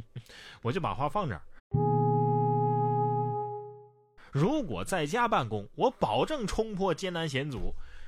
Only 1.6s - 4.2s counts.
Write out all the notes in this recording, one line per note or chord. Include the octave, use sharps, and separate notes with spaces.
B2 D#3 A#3 G#4